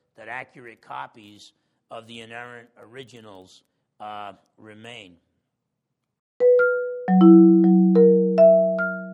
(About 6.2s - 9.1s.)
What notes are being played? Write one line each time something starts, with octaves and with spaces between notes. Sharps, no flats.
B4
F6
F#3
E4
F#3
A#4
E5
F6